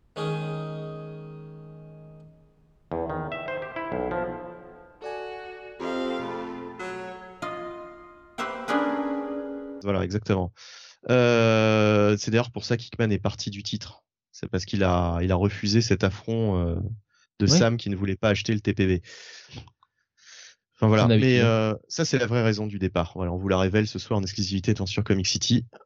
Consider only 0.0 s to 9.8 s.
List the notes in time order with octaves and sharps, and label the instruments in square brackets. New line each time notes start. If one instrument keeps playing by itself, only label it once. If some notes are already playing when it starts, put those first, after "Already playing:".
[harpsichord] D#3 G#3 C#4 D#4 G#4 A#4
[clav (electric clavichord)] E2
D#3
E5
C5
G4
E4
B1
F3
[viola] F#4 [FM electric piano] A4 D5 G#5
[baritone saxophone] F2 [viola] C4 F5 [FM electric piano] G4 A4 D#5
[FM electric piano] B2 G#4 B5 [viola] A3
[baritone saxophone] F#3 [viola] C#5
[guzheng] F4 D#5
G4 B4 C5 E5 F5 G5
C#4 D4 G4 G#4 A#4 B4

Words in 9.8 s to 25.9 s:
Voilà, exactement. Euh, c'est d'ailleurs pour ça qu'Hickman est parti du titre. C'est parce qu'il a, il a refusé cet affront euh, de Sam qui ne voulait pas acheter le TPV. Enfin voilà, mais euh, ça c'est la vraie raison du départ. Voilà, on vous la révèle ce soir en exclusivité étant sur Comic City.